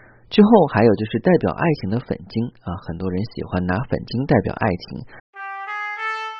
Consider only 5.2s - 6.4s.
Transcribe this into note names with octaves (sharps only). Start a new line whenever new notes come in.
G4
G#4
A4